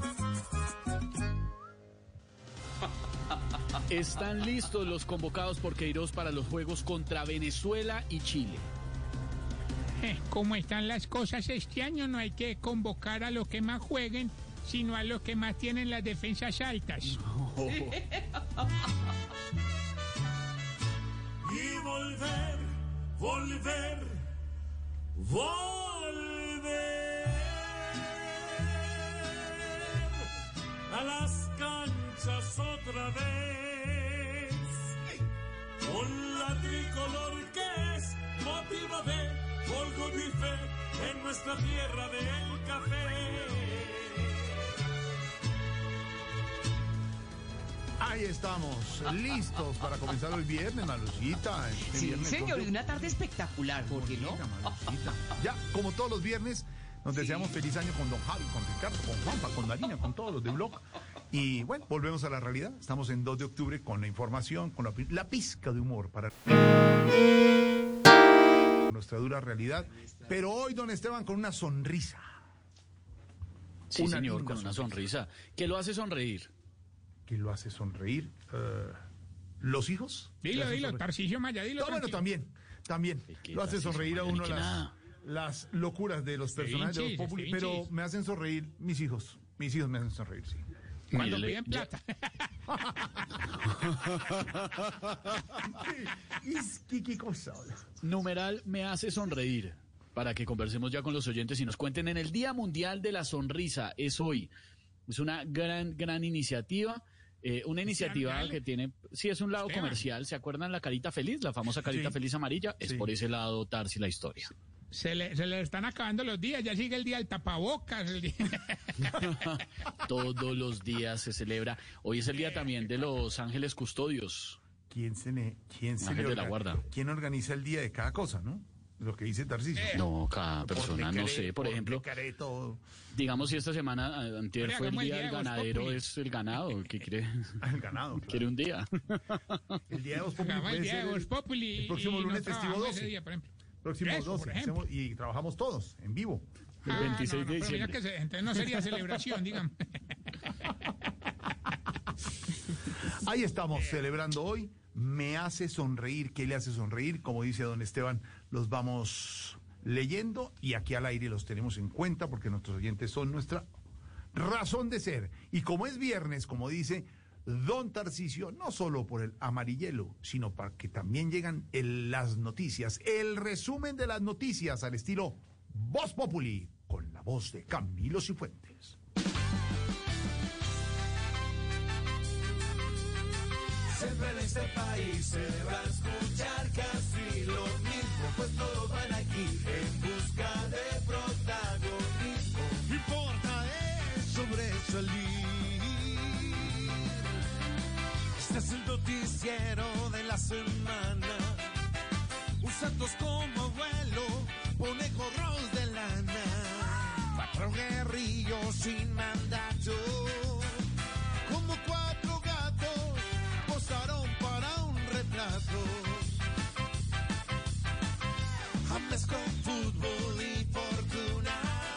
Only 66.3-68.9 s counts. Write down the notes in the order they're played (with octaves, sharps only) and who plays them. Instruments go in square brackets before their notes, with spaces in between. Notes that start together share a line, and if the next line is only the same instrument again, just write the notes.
[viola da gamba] A#2 D#3 G#3
A#3 A#4 B4
[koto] A#3 G4 [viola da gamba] D#4 E4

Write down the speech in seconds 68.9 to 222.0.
nuestra dura realidad. Pero hoy, don Esteban, con una sonrisa. Sí, Una señor, con una sonrisa que lo hace sonreír. que lo hace sonreír. Eh, ¿Los hijos? Dilo, dilo. Tarcisio Maya, dilo. No, bueno, también, también. ¿Qué Lo hace sonreír a uno las, locuras de los personajes de los Populi, pero me hacen sonreír mis hijos. Mis hijos me hacen sonreír, sí. Cuando Mire, piden plata. Qué cosa. Numeral me hace sonreír. Para que conversemos ya con los oyentes y nos cuenten en el Día Mundial de la Sonrisa. Es hoy. Es una gran, gran iniciativa. eh, una iniciativa que tiene, sí, es un lado Esteban. comercial. ¿Se acuerdan la carita feliz? La famosa carita Sí. feliz amarilla. Es Sí. por ese lado, Tarsi, la historia. Se le, se le están acabando los días, ya sigue el día del tapabocas. el día- Todos los días se celebra. Hoy es el día también de los ángeles custodios. ¿Quién se le, quién se Ángel le de la guarda. ¿Quién organiza el día de cada cosa, no? Lo que dice Tarcisio. No, cada persona, no sé. Por ejemplo, todo. digamos si esta semana, eh, antier Hombre, fue el día del de ganadero, Populi. es el ganado. que quiere? El ganado. claro. Quiere un día. El día de Voz Populi el día de Voz Populi. el próximo lunes no festivo trabajamos 12. ese día, por ejemplo. Próximo Eso, 12. por ejemplo. hacemos- y trabajamos todos en vivo. El Ah, 26 no, de no, pero mira diciembre. que se- entonces no sería celebración, digamos. Ahí estamos celebrando hoy. Me hace sonreír. ¿Qué le hace sonreír? Como dice don Esteban, los vamos leyendo y aquí al aire los tenemos en cuenta porque nuestros oyentes son nuestra razón de ser. Y como es viernes, como dice don Tarcisio, no solo por el amarillelo, sino para que también llegan las noticias, el resumen de las noticias al estilo Voz Populi, con la voz de Camilo Cifuentes. Siempre en este país se va a escuchar casi lo mismo, pues todos van aquí es el noticiero de la semana. Santos como abuelo pone gorros de lana. Cuatro guerrillos sin mandato, como cuatro gatos, posaron para un retrato.